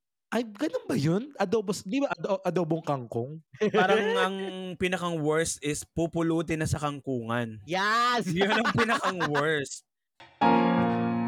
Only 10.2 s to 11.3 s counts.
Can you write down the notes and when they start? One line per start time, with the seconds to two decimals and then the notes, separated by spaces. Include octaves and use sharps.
10.41 F3 A#3 C#4 G#5 A#5
10.78 A#2